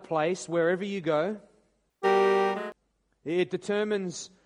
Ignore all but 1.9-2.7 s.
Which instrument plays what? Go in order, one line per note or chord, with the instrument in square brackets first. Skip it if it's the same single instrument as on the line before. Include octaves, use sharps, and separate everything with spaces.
[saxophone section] B2 A#4 [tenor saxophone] G3 [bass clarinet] G4
[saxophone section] F#3 G#3 A3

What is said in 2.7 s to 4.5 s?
It determines